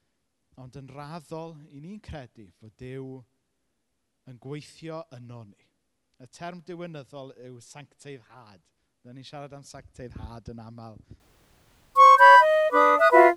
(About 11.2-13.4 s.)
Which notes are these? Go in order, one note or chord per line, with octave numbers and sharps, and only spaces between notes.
C5 C#6
C#5 B5 G6
D#5
D4 B4 D6 D#6
E5 D#6 F#6
F4 F#4 B4 E5